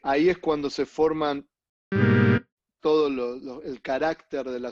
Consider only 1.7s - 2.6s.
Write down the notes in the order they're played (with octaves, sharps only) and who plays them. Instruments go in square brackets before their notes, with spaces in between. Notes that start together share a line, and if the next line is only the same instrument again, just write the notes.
[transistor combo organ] G3
G#2
B2
A#3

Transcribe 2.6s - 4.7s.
todo el carácter de la